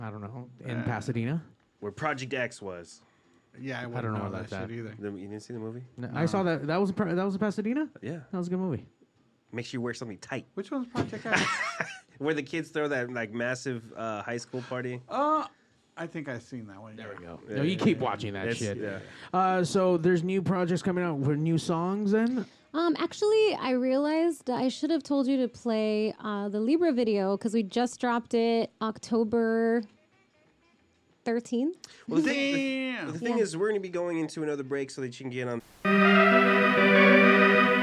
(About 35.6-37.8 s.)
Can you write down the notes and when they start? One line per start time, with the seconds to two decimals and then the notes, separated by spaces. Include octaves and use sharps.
35.85 G3 D#5
36.05 F5
36.15 E5
36.31 B3
36.47 D#5
36.77 G3 D5
36.95 C#5
37.09 D5
37.23 B3 D#5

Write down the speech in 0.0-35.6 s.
I don't know. In Uh, Pasadena. Where Project X was. Yeah, I, don't know know about that, that. shit either. The- you didn't see the movie? No, I saw that. That was in, that was in Pasadena. Yeah. That was a good movie. Make sure you wear something tight. Which one's Project X? Where the kids throw that like massive uh, high school party. uh, I think I've seen that one. There we go. No, you keep watching that It's- shit. yeah. Uh, so there's new projects coming out with new songs. Then Um, actually, I realized I should have told you to play uh, the Libra video because we just dropped it October 13th. Well, the thing, the, the thing Yeah. is, we're going to be going into another break so that you can get on